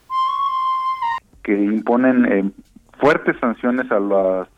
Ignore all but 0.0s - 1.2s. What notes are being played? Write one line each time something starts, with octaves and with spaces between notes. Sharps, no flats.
C6
C#6
C6
A#5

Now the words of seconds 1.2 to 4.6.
que imponen eh, fuertes sanciones a las,